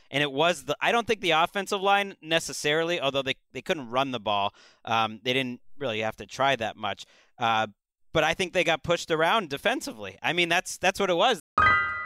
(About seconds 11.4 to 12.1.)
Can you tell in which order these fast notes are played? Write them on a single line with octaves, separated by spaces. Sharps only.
D#6 G6 B6 F6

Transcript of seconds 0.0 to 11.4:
And it was the. I don't think the offensive line necessarily, although they they couldn't run the ball. Um, they didn't really have to try that much. Uh, but I think they got pushed around defensively. I mean, that's that's what it was.